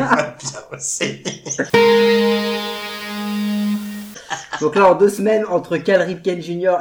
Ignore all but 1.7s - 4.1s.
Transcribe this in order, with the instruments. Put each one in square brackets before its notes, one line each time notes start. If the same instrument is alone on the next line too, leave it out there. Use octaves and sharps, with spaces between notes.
[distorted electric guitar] G#3 [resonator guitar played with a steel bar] A#4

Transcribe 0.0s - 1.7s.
va bien aussi.